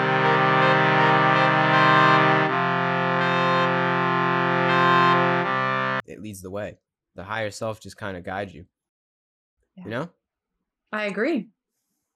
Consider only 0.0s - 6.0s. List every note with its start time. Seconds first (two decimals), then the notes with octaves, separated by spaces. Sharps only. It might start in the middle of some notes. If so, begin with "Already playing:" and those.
Already playing: C3 D#3 G3
0.24 A#4
0.61 C5
0.99 A#4
1.35 C5
1.72 C5
2.46 C3 F3
3.20 C5
4.68 C5
5.43 C3 G3